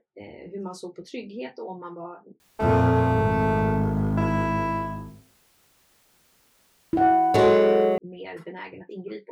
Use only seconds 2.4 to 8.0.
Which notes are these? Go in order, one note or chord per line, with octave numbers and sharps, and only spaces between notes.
F2 A#2 A3
G#1
E4
E4 F#5
F#3 G#3 A4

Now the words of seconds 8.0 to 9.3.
mer benägen att ingripa.